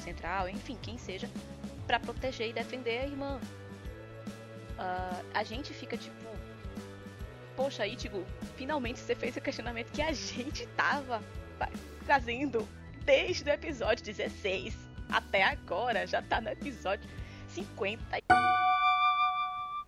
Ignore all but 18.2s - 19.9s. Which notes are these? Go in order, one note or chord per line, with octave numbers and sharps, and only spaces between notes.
F#5 D6 F#6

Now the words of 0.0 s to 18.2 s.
Central, enfim, quem seja, pra proteger e defender a irmã. Ah, a gente fica tipo. poxa, Ichigo, finalmente você fez o questionamento que a gente tava trazendo desde o episódio 16 até agora. Já tá no episódio 50